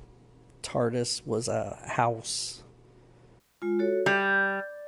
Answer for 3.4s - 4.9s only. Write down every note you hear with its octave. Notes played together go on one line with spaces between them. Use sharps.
G#3 F4
F#4 A4 C#5
G3 D5